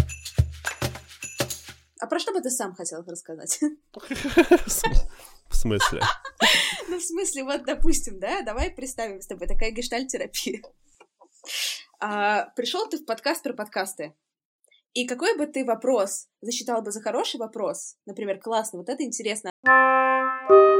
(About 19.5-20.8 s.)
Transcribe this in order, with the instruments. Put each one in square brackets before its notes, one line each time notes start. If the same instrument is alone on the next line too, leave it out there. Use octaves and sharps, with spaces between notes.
[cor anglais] C4 [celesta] A6
[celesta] G4 [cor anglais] D#5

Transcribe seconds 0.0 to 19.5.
А про что бы ты сам хотел рассказать? В смысле? Ну, в смысле, вот, допустим, да, давай представим с тобой такая гештальтерапия. А, пришел ты в подкаст про подкасты. И какой бы ты вопрос засчитал бы за хороший вопрос, например, классно, вот это интересно